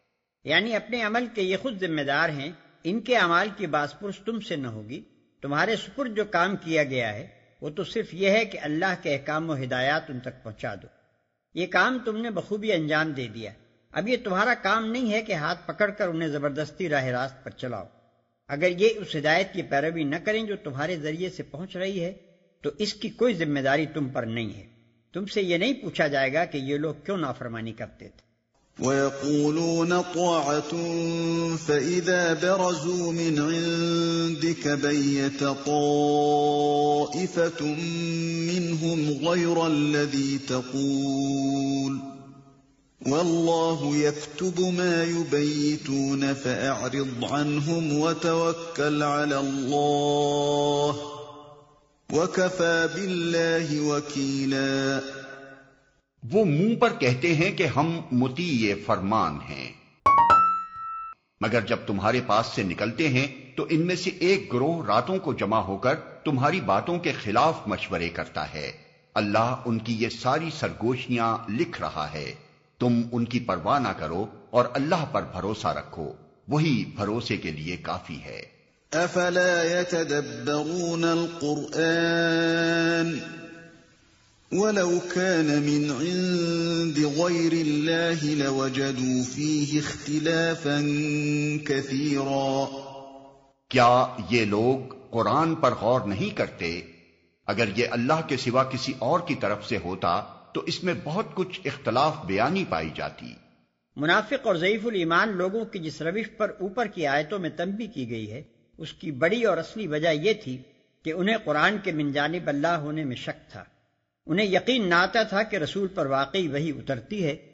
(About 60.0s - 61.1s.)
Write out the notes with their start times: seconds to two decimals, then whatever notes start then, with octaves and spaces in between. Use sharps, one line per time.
60.06 C#6
60.18 A#5
60.30 E6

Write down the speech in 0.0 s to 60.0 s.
یعنی اپنے عمل کے یہ خود ذمہ دار ہیں ان کے اعمال کی باس پرس تم سے نہ ہوگی۔ تمہارے سپر جو کام کیا گیا ہے، وہ تو صرف یہ ہے کہ اللہ کے احکام و ہدایات ان تک پہنچا دو۔ یہ کام تم نے بخوبی انجام دے دیا۔ اب یہ تمہارا کام نہیں ہے کہ ہاتھ پکڑ کر انہیں زبردستی راہ راست پر چلاؤ۔ اگر یہ اس ہدایت کی پیروی نہ کریں جو تمہارے ذریعے سے پہنچ رہی ہے، تو اس کی کوئی ذمہ داری تم پر نہیں ہے۔ تم سے یہ نہیں پوچھا جائے گا کہ یہ لوگ کیوں نافرمانی کرتے تھے۔ وَيَقُولُونَ طَاعَةٌ فَإِذَا بَرَزُوا مِنْ عِنْدِكَ بَيَّتَ طَائِفَةٌ مِّنْهُمْ غَيْرَ الَّذِي تَقُولُ والله يكتب ما يبيتون فأعرض عنهم وتوكل على الله وكفى بالله وكيلا وہ منہ پر کہتے ہیں کہ ہم متی فرمان ہیں۔